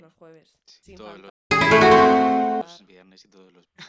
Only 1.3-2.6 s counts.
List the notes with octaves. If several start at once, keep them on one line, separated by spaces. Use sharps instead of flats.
G#4
E4
A3
F#4
C4